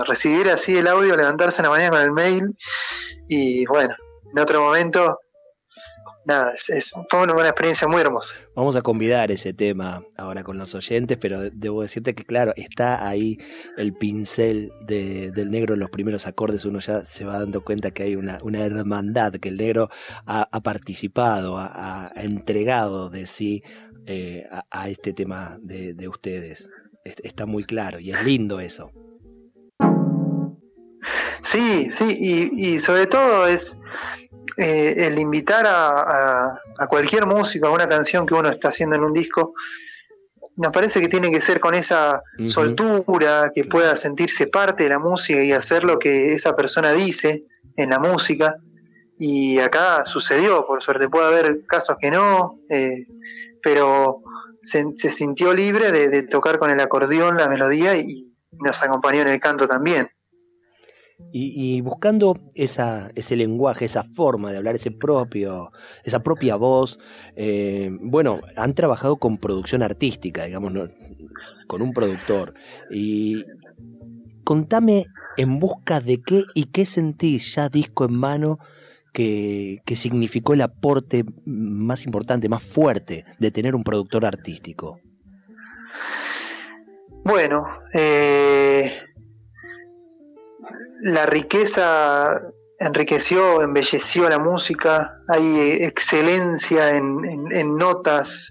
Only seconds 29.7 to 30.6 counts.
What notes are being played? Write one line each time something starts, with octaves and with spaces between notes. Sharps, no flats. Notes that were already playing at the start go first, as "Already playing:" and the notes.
D#3 F3 G#3 A3 C4 C#4